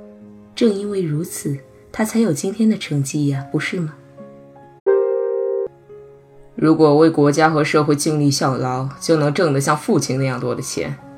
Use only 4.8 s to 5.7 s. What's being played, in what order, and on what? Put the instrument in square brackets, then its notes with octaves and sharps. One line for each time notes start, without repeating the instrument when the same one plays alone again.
[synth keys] G4 A#4 C5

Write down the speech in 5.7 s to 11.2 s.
如果为国家和社会尽力效劳，就能挣得像父亲那样多的钱，